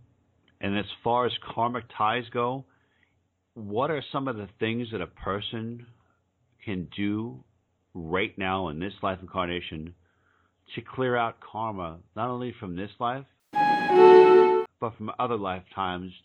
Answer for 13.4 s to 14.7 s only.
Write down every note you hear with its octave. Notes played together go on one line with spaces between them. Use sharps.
G#5
F#4 A4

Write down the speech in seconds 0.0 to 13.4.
And as far as karmic ties go, what are some of the things that a person can do right now in this life incarnation to clear out karma, not only from this life,